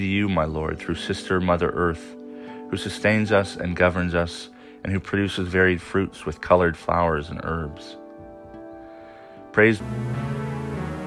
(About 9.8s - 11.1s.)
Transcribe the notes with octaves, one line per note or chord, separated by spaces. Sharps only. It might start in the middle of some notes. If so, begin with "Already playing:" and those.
Already playing: C#2 B2 A3
E2 C#3 E3 A3
D#2 D#3 F#3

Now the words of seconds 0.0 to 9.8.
to you, my Lord, through Sister Mother Earth, who sustains us and governs us, and who produces varied fruits with colored flowers and herbs. Praise